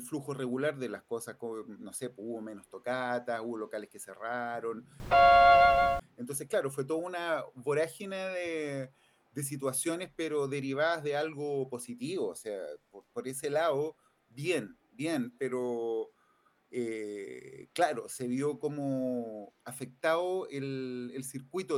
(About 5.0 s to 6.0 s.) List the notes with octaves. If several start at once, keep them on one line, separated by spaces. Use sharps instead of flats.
C#5 F5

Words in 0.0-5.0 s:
flujo regular de las cosas, no sé, pues, hubo menos tocatas, hubo locales que cerraron.